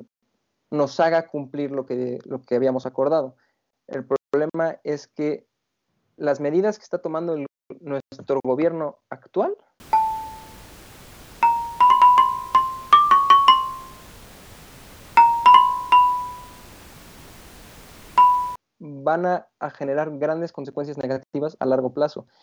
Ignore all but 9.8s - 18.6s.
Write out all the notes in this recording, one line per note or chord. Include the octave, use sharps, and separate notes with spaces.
A5
A#5
B5
C6
B5
C6
C6
D6
C#6
C#6
C6
A#5
B5
C6
B5
B5